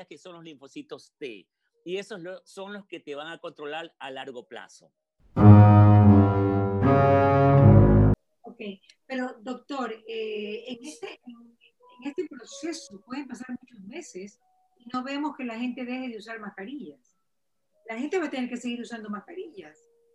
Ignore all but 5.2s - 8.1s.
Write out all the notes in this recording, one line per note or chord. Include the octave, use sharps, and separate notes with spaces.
G#2
G2
C#3
G#1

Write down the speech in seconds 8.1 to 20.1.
Ok, pero doctor, eh, en, este, en, este proceso pueden pasar muchos meses y no vemos que la gente deje de usar mascarillas la gente va a tener que seguir usando mascarillas.